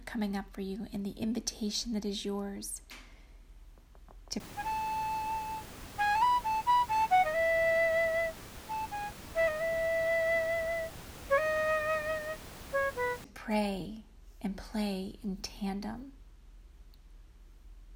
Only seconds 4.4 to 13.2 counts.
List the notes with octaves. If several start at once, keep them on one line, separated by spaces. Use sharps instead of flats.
G#5
A5
G#5
A5
B5
A5
B5
A5
F#5
D#5
E5
A5
G#5
E5
D#5
E5
C#5
D#5
C#5
B4